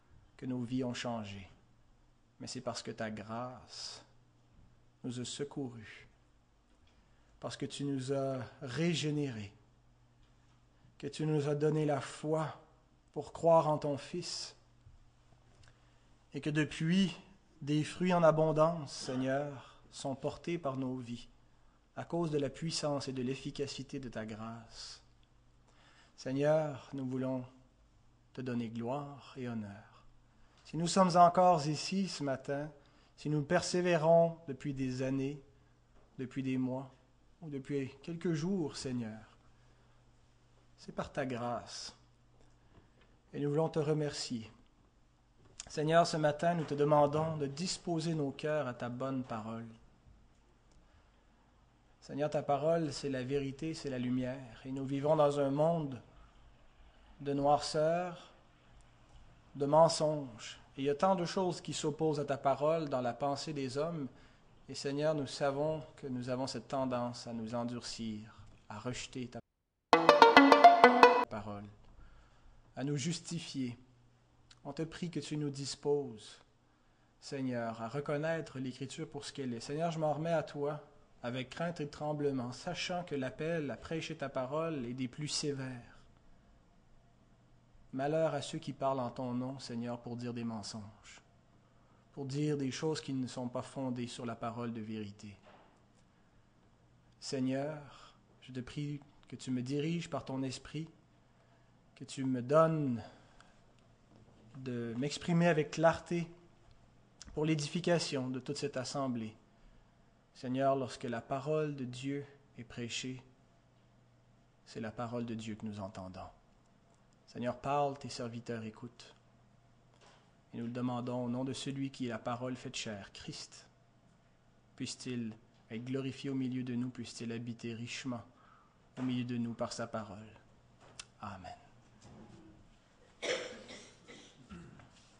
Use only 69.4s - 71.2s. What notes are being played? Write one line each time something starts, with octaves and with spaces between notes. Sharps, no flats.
E3
D5
A#4
C#4
D5
F5
B3
B4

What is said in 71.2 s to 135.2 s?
parole, à nous justifier. On te prie que tu nous disposes, Seigneur, à reconnaître l'Écriture pour ce qu'elle est. Seigneur, je m'en remets à toi avec crainte et tremblement, sachant que l'appel à prêcher ta parole est des plus sévères. Malheur à ceux qui parlent en ton nom, Seigneur, pour dire des mensonges, pour dire des choses qui ne sont pas fondées sur la parole de vérité. Seigneur, je te prie que tu me diriges par ton esprit, que tu me donnes de m'exprimer avec clarté pour l'édification de toute cette assemblée. Seigneur, lorsque la parole de Dieu est prêchée, c'est la parole de Dieu que nous entendons. Seigneur, parle, tes serviteurs écoutent. Et nous le demandons au nom de celui qui est la parole faite chair, Christ. Puisse-t-il glorifié au milieu de nous, puisse-t-il habiter richement au milieu de nous par sa parole. Amen.